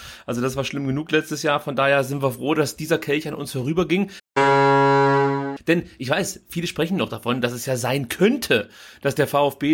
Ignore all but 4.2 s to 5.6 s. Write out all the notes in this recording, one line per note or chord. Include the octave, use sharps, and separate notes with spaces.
C#3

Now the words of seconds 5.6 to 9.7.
Denn ich weiß, viele sprechen noch davon, dass es ja sein könnte, dass der VfB